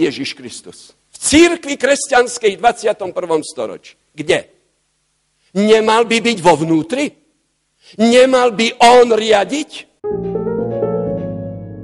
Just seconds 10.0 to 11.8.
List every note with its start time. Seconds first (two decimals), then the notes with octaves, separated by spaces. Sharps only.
10.04 G#4
10.11 A#1 G4
10.24 G4
10.34 A3 A4
10.47 A#4
10.58 A#2 B4
10.71 C#5
10.82 F3 A4
10.94 B4
11.06 G#1 C#5
11.17 C#5